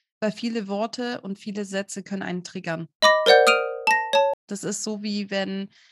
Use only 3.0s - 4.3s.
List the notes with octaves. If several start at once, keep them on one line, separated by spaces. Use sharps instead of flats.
D#5 B5 D6 A#6
A#4 C5 D5 F#5 G6
D#6 F6 D7 D#7 F7
A5 A#6
C#5 A5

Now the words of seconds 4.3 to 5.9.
Das ist so wie wenn